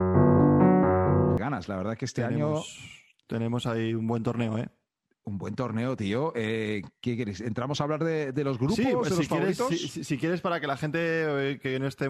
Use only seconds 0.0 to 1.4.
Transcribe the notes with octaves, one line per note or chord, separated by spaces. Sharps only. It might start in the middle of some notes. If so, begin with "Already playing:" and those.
Already playing: F#2
G1
D3
F#3
F#2
G1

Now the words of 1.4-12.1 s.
ganas, la verdad que este año... Tenemos ahí un buen torneo, ¿eh? Un buen torneo, tío. ¿Qué quieres? ¿Entramos a hablar de, los grupos, sí, pues si quieres, si, quieres, para que la gente que no esté